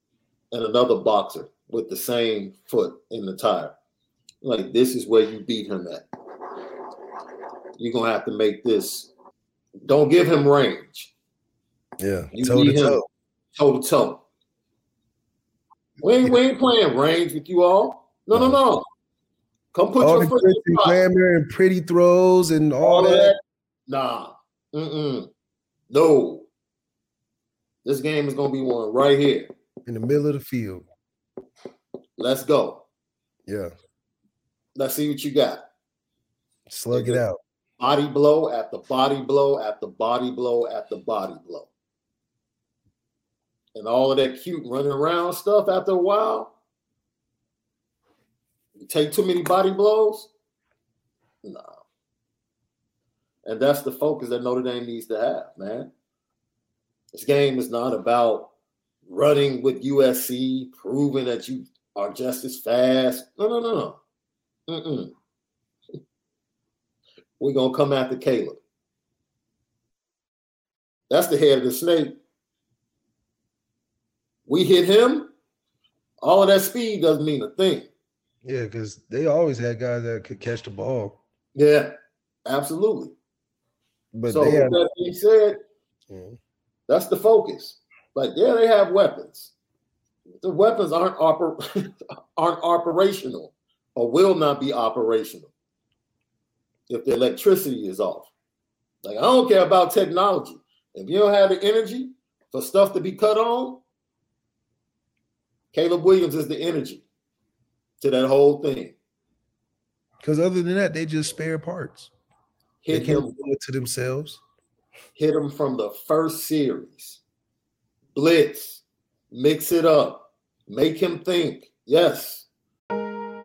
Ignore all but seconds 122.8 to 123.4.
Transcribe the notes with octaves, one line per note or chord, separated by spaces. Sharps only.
G#3 A#4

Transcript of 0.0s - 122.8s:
and another boxer with the same foot in the tire. Like, this is where you beat him at you're gonna have to make this. Don't give him range. Yeah, you toe to him toe to toe. We ain't, we ain't playing range with you all. No, no, no. Come put all your foot in the glamour and pretty throws and all, all that. that. Nah. Mm-mm. No. This game is gonna be one right here. In the middle of the field. Let's go. Yeah. Let's see what you got. Slug it out body blow after body blow after body blow after body blow. And all of that cute running around stuff after a while, you take too many body blows, nah. And that's the focus that Notre Dame needs to have, man. This game is not about running with USC, proving that you are just as fast. No, no, no, no. Mm-mm we're going to come after Caleb. That's the head of the snake. We hit him, all of that speed doesn't mean a thing. Yeah, because they always had guys that could catch the ball. Yeah, absolutely. But so had, that being said, yeah. that's the focus. Like, yeah, they have weapons. The weapons aren't oper- aren't operational or will not be operational if the electricity is off. Like I don't care about technology. If you don't have the energy for stuff to be cut on, Caleb Williams is the energy to that whole thing. Because other than that, they just spare parts. Hit they him to themselves. Hit him from the first series. Blitz, mix it up, make him think. Yes,